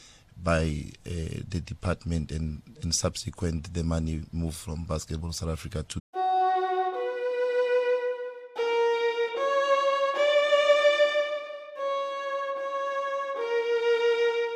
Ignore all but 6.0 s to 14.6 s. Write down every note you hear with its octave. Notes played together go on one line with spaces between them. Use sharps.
F#4
B4
A#4
C#5
D5
C#5
C#5
A#4